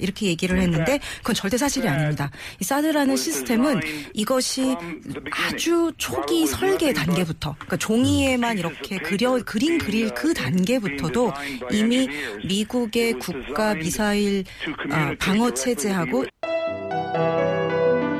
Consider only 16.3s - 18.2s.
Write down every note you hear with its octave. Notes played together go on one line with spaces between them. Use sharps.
E4 E5
G2
E3 F#5
E3 E5
G2 C#5
E4
B4
B3
D4